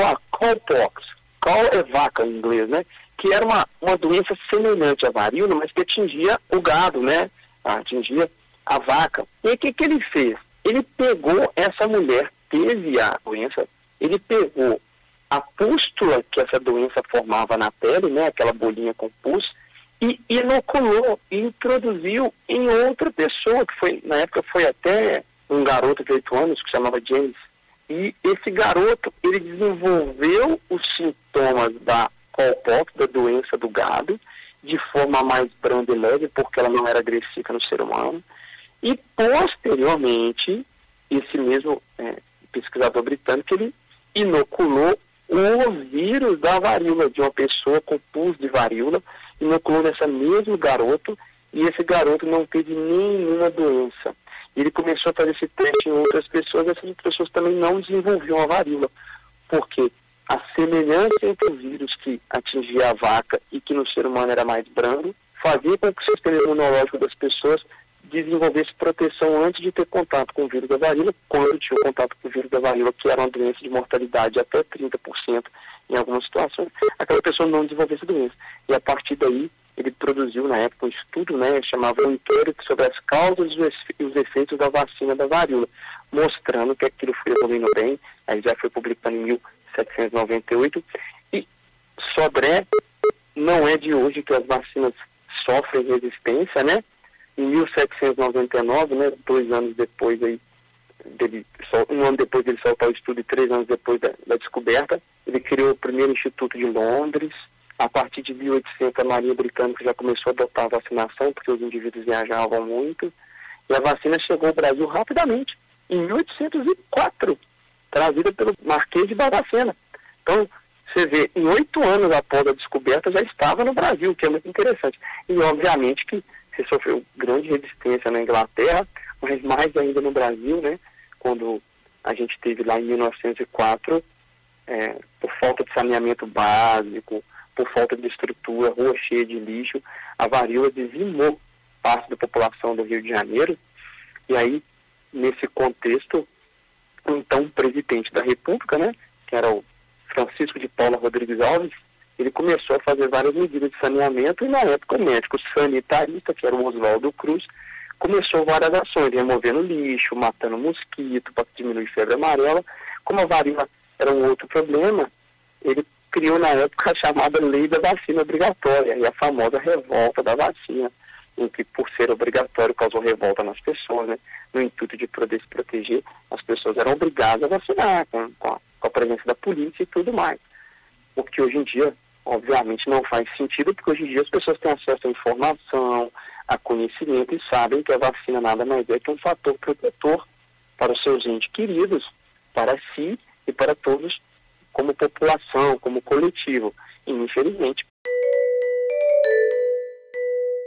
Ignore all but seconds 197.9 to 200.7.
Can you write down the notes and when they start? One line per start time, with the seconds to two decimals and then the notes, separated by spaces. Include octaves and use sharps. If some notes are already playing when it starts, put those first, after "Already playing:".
198.05 B4
198.23 C#5
198.33 B4
198.62 B4
198.90 D5
199.01 D5
199.09 C#5
199.24 A4
199.31 B4
199.51 B4
200.14 B4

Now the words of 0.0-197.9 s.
a cowpox, cow é vaca em inglês, né? Que era uma, uma doença semelhante à varíola, mas que atingia o gado, né? Atingia a vaca. E o que, que ele fez? Ele pegou essa mulher, teve a doença, ele pegou a pústula que essa doença formava na pele, né, aquela bolinha com pus, e inoculou e introduziu em outra pessoa, que foi, na época foi até um garoto de 8 anos, que chamava James. E esse garoto, ele desenvolveu os sintomas da colpox, da doença do gado, de forma mais branda e leve, porque ela não era agressiva no ser humano. E posteriormente, esse mesmo é, pesquisador britânico, ele inoculou o vírus da varíola de uma pessoa com pus de varíola, inoculou nessa mesmo garoto e esse garoto não teve nenhuma doença. Ele começou a fazer esse teste em outras pessoas, essas pessoas também não desenvolviam a varíola, porque a semelhança entre o vírus que atingia a vaca e que no ser humano era mais brando, fazia com que o sistema imunológico das pessoas desenvolvesse proteção antes de ter contato com o vírus da varíola, quando tinha contato com o vírus da varíola, que era uma doença de mortalidade até 30% em algumas situações, aquela pessoa não desenvolvesse a doença. E a partir daí, ele produziu na época um estudo, né, chamava um inquérito sobre as causas e os efeitos da vacina da varíola, mostrando que aquilo foi evoluindo bem, aí já foi publicado em 1798, e Sodré não é de hoje que as vacinas sofrem resistência, né, em 1799, né, dois anos depois aí, dele, um ano depois dele soltar o estudo e três anos depois da, da, descoberta, ele criou o primeiro Instituto de Londres. A partir de 1800, a Marinha Britânica já começou a adotar a vacinação, porque os indivíduos viajavam muito. E a vacina chegou ao Brasil rapidamente, em 1804, trazida pelo Marquês de Barbacena. Então, você vê, em oito anos após a descoberta, já estava no Brasil, que é muito interessante. E, obviamente, que você sofreu grande resistência na Inglaterra, mas mais ainda no Brasil, né? Quando a gente teve lá em 1904, é, por falta de saneamento básico, por falta de estrutura, rua cheia de lixo, a varíola dizimou parte da população do Rio de Janeiro. E aí, nesse contexto, então, o presidente da República, né, que era o Francisco de Paula Rodrigues Alves, ele começou a fazer várias medidas de saneamento e na época o médico sanitarista, que era o Oswaldo Cruz, começou várias ações, removendo lixo, matando mosquito para diminuir febre amarela. Como a varíola era um outro problema, ele criou na época a chamada lei da vacina obrigatória e a famosa revolta da vacina, em que por ser obrigatório causou revolta nas pessoas, né? No intuito de poder se proteger, as pessoas eram obrigadas a vacinar com, com, a, com a presença da polícia e tudo mais. O que hoje em dia obviamente não faz sentido, porque hoje em dia as pessoas têm acesso à informação, a conhecimento e sabem que a vacina nada mais é que um fator protetor para os seus entes queridos, para si e para todos como população, como coletivo. E, infelizmente,